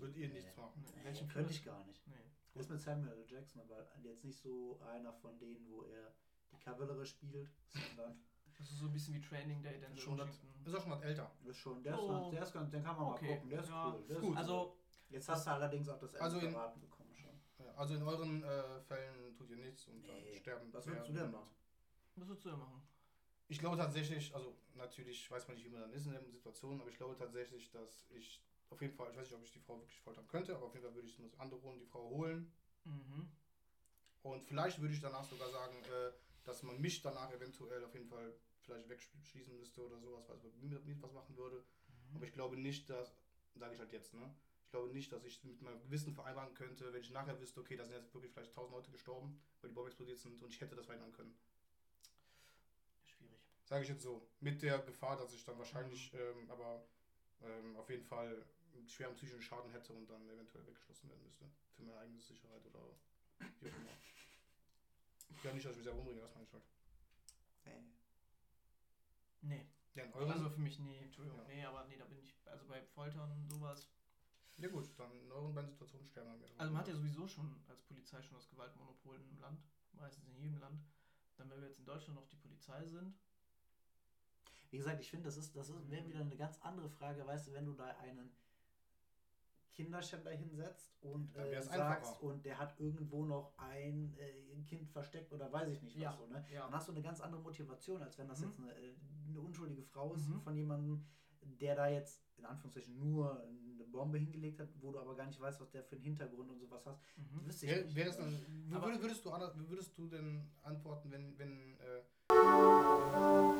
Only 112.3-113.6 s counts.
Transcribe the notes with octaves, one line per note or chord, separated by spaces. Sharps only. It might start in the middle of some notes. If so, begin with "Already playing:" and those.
Already playing: F#4 A4
G3 D4
C#3
G3 D4